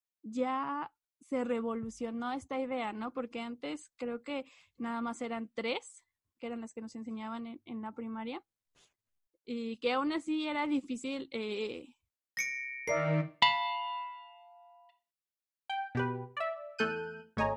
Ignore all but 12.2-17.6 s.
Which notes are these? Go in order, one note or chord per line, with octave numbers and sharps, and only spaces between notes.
A#6 C#7 D7
D#3 A#4 D5 E5 C7
F5 A5 B5
G5
B2 G4 B4
D5 E5
E2 A3 A4 F#6 G6 D#7
G#1 A3 C#5 D#5 G#5 A#5